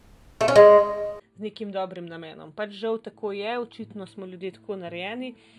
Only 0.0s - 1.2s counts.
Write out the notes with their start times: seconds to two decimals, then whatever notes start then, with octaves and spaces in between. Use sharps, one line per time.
0.41 A3
0.48 C#4
0.56 G#3